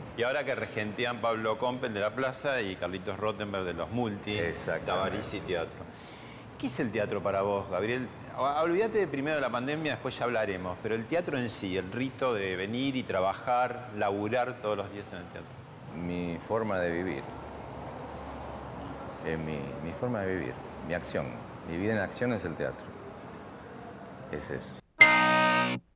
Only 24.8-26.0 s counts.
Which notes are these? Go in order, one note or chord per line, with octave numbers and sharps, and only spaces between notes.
B1 D#4 C7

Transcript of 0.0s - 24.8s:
Y ahora que regentean Pablo Compel de la Plaza y Carlitos Rottenberg de los Multi, Exactamente. Tabarisi Teatro. ¿Qué es el teatro para vos, Gabriel? Olvídate de primero de la pandemia, después ya hablaremos, pero el teatro en sí, el rito de venir y trabajar, laburar todos los días en el teatro. Mi forma de vivir. Es mi, mi forma de vivir, mi acción. Mi vida en acción es el teatro. Es eso.